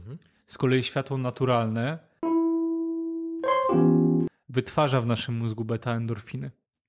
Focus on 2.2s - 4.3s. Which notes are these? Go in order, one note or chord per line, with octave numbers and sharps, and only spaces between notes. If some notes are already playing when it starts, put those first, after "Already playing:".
E4
C5 C#5 C6
E3 B3 C#4 F4 G4